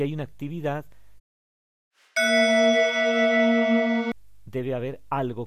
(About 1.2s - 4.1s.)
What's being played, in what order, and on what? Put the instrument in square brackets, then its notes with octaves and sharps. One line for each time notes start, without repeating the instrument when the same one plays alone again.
[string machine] A#3 [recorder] E5 [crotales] F#6 C#7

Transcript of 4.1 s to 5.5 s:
debe haber algo